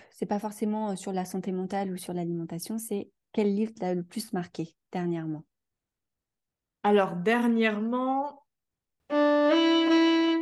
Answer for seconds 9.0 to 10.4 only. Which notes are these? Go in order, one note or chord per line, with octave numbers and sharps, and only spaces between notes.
D4
E4
E4